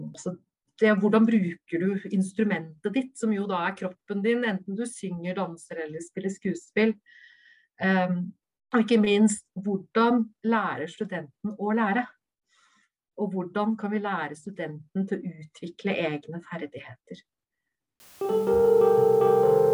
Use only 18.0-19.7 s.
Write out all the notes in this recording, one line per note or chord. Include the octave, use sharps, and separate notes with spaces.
G4
G3 A4
G4 A#4
D2
A4
G3
G4
C3 A4
G3 G4 A#4
D#3 A4 C5